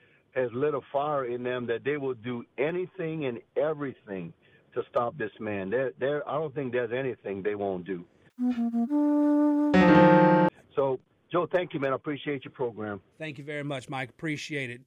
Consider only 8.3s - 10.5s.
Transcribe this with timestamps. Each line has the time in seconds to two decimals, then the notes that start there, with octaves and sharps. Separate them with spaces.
8.39 B3
8.56 A#3
8.72 A#3
8.89 D4
9.74 F#3
9.81 F3
9.88 D#3
9.95 F3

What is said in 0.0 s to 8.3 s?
has lit a fire in them that they will do anything and everything to stop this man. There, there. I don't think there's anything they won't do.